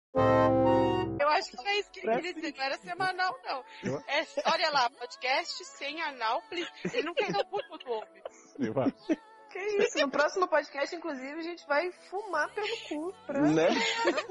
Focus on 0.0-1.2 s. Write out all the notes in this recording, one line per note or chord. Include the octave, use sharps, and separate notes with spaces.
C2 A2 C3 C4 A4 C5 D#5
F#4 A#5